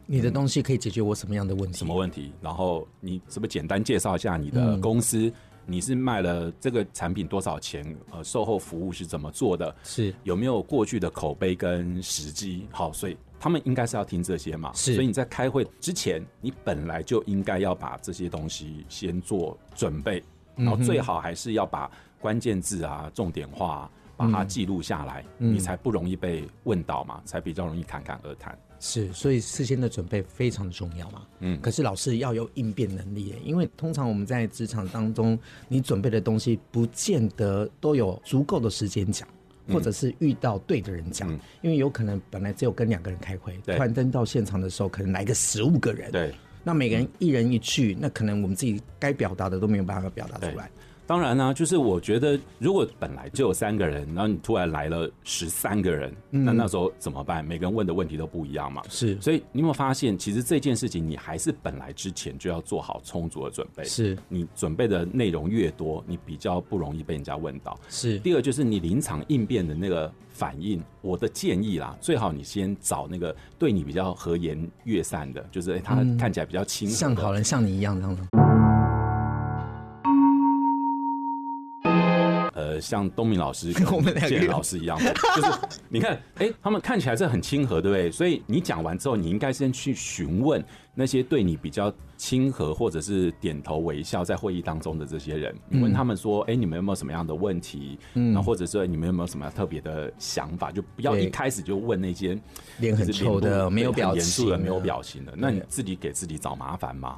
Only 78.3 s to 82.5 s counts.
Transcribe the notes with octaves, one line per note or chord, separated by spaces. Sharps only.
D2 A2
C#4 A#5
E3 F3 G#4 C5 D#5 G5 A5 D#7